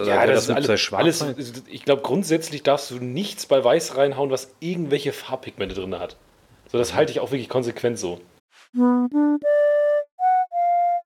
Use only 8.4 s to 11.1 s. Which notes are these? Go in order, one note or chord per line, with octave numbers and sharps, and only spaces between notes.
B3
D4
D5
F#5
F5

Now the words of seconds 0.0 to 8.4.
Oder ja, das, mit alles, schwarz alles ich glaube grundsätzlich darfst du nichts bei Weiß reinhauen, was irgendwelche Farbpigmente drin hat. So, das halte ich auch wirklich konsequent so.